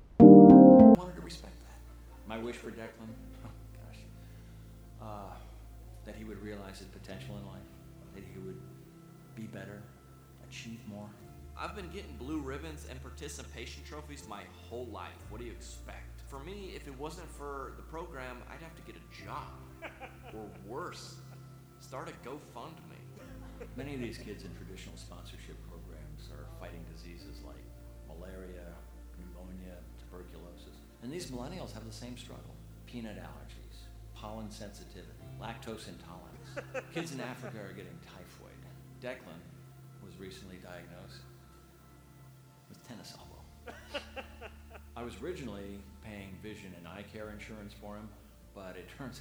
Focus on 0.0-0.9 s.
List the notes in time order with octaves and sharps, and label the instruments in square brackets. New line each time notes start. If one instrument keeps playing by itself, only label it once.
[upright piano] D#3 G3 D4 [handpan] A#3
[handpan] C4
A3